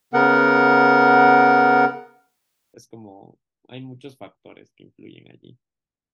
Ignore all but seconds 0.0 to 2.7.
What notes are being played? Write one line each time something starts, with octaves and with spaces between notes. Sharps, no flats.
C#3 B3 A#4 F#5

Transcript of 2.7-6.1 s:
Es como, hay muchos factores que influyen allí.